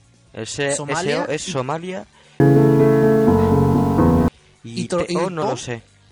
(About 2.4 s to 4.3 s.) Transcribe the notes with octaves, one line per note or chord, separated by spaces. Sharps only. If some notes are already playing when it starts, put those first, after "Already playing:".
Already playing: C#3 E3 A3
A3
A3
A3
F#1
C#3
F#1
E2